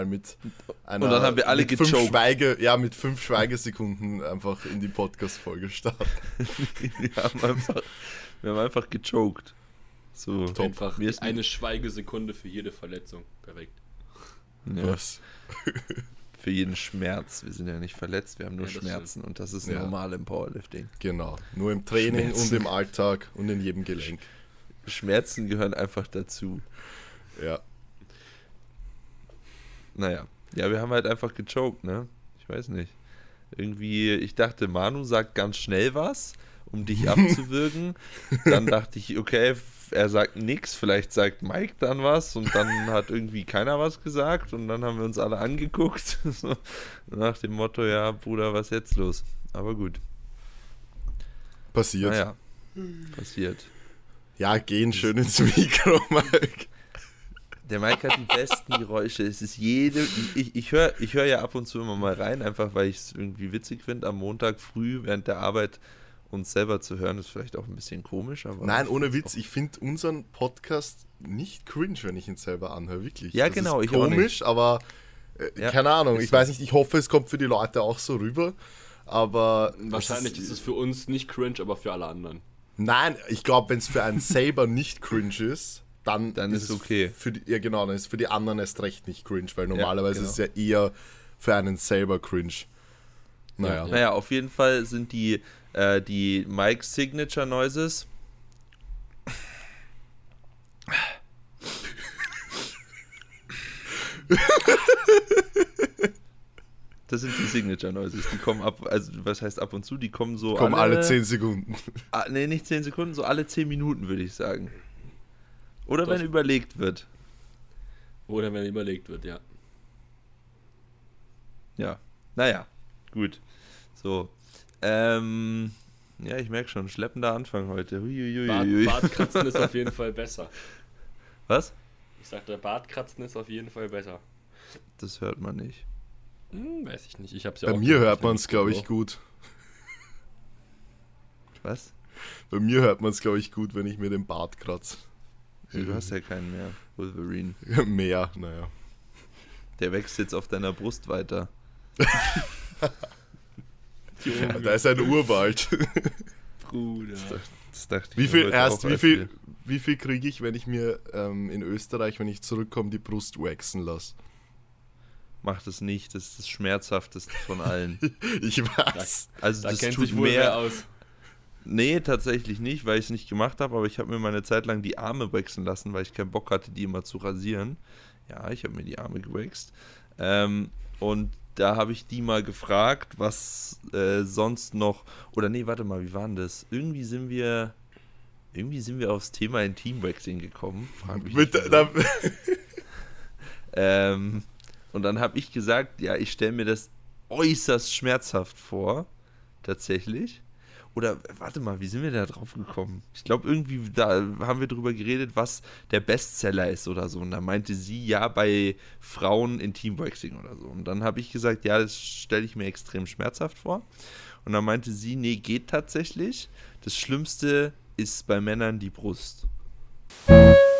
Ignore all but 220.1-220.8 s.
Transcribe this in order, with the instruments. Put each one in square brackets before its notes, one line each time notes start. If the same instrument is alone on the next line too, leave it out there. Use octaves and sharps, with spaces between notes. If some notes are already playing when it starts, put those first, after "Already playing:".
[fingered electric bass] E1 E2 E3 A3 [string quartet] C#5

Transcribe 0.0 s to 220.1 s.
mit einer. Und dann haben wir alle mit fünf. Schweige, Ja, mit fünf Schweigesekunden einfach in die Podcast-Folge starten. wir, haben einfach, wir haben einfach gechoked. So, Einfach Mir ist eine Schweigesekunde für jede Verletzung. Perfekt. ja, Was? für jeden Schmerz. Wir sind ja nicht verletzt, wir haben nur Ja, Schmerzen und das ist Ja. normal im Powerlifting. Genau. Nur im Training Schmerzen. und im Alltag und in jedem Gelenk. Schmerzen gehören einfach dazu. Ja. Naja, ja, wir haben halt einfach gechoked, ne? Ich weiß nicht. Irgendwie, ich dachte, Manu sagt ganz schnell was, um dich abzuwürgen. dann dachte ich, okay, er sagt nichts, vielleicht sagt Mike dann was und dann hat irgendwie keiner was gesagt und dann haben wir uns alle angeguckt. so, nach dem Motto, ja, Bruder, was jetzt los? Aber gut, Passiert. naja, passiert. Ja, gehen schön ins Mikro, Mike. Der Mike hat die besten Geräusche. Es ist jede. Ich, ich, ich höre ich hör ja ab und zu immer mal rein, einfach weil ich es irgendwie witzig finde, am Montag früh während der Arbeit uns selber zu hören. Ist vielleicht auch ein bisschen komisch, aber. Nein, ohne Witz, ich finde unseren Podcast nicht cringe, wenn ich ihn selber anhöre, wirklich. Ja, Das genau, Ist ich auch komisch, aber äh, Ja, keine Ahnung. ist Ich weiß nicht, ich hoffe, es kommt für die Leute auch so rüber. Aber Wahrscheinlich das ist es für uns nicht cringe, aber für alle anderen. Nein, ich glaube, wenn es für einen selber nicht cringe ist, dann, Dann ist es okay. Für die, ja, genau, dann ist es für die anderen erst recht nicht cringe, weil normalerweise genau. ist es ja eher für einen selber cringe. Naja. Naja, auf jeden Fall sind die, äh, die Mike Signature Noises. Das sind die Signature Noises. Die kommen ab, also was heißt ab und zu? Die kommen so. Kommen alle 10 Sekunden. Ah, nee, nicht 10 Sekunden, so alle 10 Minuten, würde ich sagen. Oder Doch. wenn überlegt wird. Oder wenn überlegt wird, ja. Ja. Naja, gut. So. Ähm. Ja, ich merke schon, schleppender Anfang heute. Bart, Huiuiui. Bartkratzen ist auf jeden Fall besser. Was? Ich sagte, Bartkratzen ist auf jeden Fall besser. Das hört man nicht. Hm, weiß ich nicht. Ich hab's ja Bei auch mir hört man es, glaube ich, gut. Was? Bei mir hört man es, glaube ich, gut, wenn ich mir den Bart kratze. Du hast ja keinen mehr, Wolverine. Mehr, naja. Der wächst jetzt auf deiner Brust weiter. Ja, da ist ein Urwald. Bruder. Das dachte ich Wie mir viel, erst, wie viel, wie viel kriege ich, wenn ich mir ähm, in Österreich, wenn ich zurückkomme, die Brust waxen lasse? Mach das nicht, das ist das Schmerzhafteste von allen. Ich weiß. Also Da das kennt tut sich wohl wer mehr. aus. Nee, tatsächlich nicht, weil ich es nicht gemacht habe, aber ich habe mir meine Zeit lang die Arme wachsen lassen, weil ich keinen Bock hatte, die immer zu rasieren. Ja, ich habe mir die Arme gewaxt. Ähm, und da habe ich die mal gefragt, was äh, sonst noch. Oder nee, warte mal, wie war denn das? Irgendwie sind wir. Irgendwie sind wir aufs Thema Intimwaxing gekommen. Frag mich Mit, da, ähm, und dann habe ich gesagt, ja, ich stelle mir das äußerst schmerzhaft vor, tatsächlich. Oder warte mal, wie sind wir da drauf gekommen? Ich glaube, irgendwie da haben wir drüber geredet, was der Bestseller ist oder so. Und da meinte sie, ja, bei Frauen Intimwaxing oder so. Und dann habe ich gesagt, ja, das stelle ich mir extrem schmerzhaft vor. Und dann meinte sie, nee, geht tatsächlich. Das Schlimmste ist bei Männern die Brust.